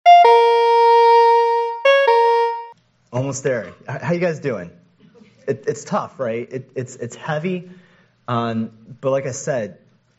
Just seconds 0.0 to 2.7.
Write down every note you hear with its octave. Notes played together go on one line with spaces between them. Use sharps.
F5
A#4
C#5
A#4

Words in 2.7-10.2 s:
almost there. How you guys doing? It, it's tough, right? It, it's it's heavy, um, but like I said,